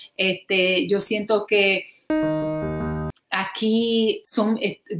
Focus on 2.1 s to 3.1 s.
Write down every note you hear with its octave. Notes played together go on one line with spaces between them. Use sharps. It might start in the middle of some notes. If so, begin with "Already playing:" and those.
Already playing: D#4
D#3
D#3
D#2
D#2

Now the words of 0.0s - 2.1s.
Este, yo siento que